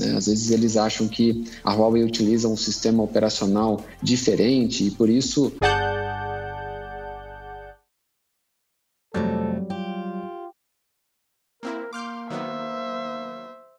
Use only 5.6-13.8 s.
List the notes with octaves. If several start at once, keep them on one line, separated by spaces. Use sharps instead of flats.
G1 G#4 D5 F#5 A5 G6
F2 C3 F#3 G3 A3 A4
F4 G4
A#3 C4 E4 A#4
A#3 C6 D6 F6 G6
D#3 F#3 B3 C5 E5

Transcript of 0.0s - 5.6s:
Né? Às vezes eles acham que a Huawei utiliza um sistema operacional diferente e por isso